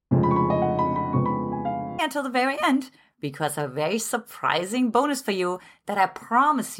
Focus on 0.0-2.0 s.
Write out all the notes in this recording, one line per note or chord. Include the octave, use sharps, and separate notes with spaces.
F1 F2 C#3 F3 G#3
B5
C#6
B5
D#5
F#5
B5
B5
F2 C#3 G#3 B3 C#6
B5
G#5
F5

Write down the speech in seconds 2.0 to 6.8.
until the very end because a very surprising bonus for you that I promise